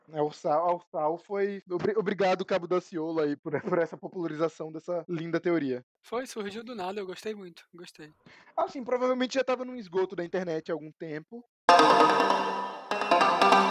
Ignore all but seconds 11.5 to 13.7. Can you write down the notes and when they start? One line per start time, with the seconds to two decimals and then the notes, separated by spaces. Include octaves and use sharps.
11.69 F3
11.79 D#3
11.90 G3
12.00 D#3
12.10 G3
12.20 G3
12.30 G3
12.91 G#3
13.01 G#3
13.11 F3 F4
13.21 G3 G4
13.42 G3 G4
13.52 G3 G4